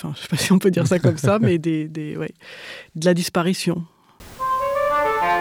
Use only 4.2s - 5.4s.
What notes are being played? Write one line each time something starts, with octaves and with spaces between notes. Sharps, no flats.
C5
C#5
D5
D4
A4
F3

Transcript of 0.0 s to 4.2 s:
Enfin, je sais pas si on peut dire ça comme ça, mais des, des ouais, de la disparition